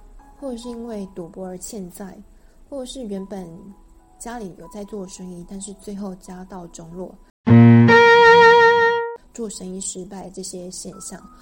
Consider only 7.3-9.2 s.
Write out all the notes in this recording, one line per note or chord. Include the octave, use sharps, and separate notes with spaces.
A#2
A#4